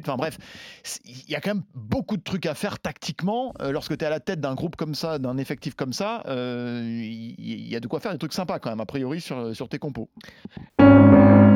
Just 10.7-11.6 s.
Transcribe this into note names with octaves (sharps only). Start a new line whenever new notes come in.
G#1 C#4
G#2
G#1
G#2